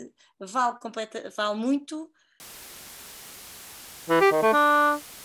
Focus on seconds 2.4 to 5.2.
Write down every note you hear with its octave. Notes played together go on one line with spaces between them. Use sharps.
E3
G4
D#3
A3
D4